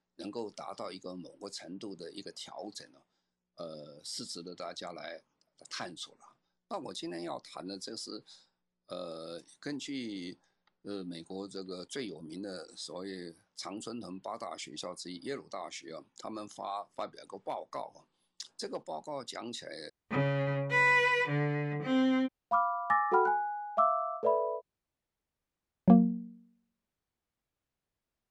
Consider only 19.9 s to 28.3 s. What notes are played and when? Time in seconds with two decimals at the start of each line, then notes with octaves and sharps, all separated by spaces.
20.11 C#3
20.71 B4
21.29 D3
21.83 C4
22.51 F5 B5 D6 F6
22.90 G#5 D6 E6 A6 A#6
23.12 F#4 A4 F#5 G5 B5 F6
23.25 G#5 F#6
23.77 E5 F5 D6 E6
24.23 A4 B4 D5 E5 B5
25.88 F#3 A#3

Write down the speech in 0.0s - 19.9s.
能够达到一个某个程度的一个调整呢？呃，是值得大家来探索了。那我今天要谈的，这是，呃，根据呃美国这个最有名的所谓常春藤八大学校之一耶鲁大学啊，他们发发表一个报告啊，这个报告讲起来